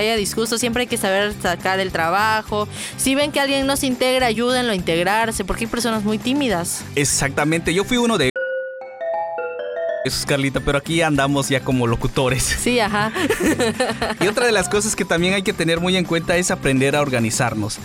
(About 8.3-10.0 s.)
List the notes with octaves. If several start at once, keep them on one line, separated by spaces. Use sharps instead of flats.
C5
G5
E5
G#5
B4
D5
E5
D#5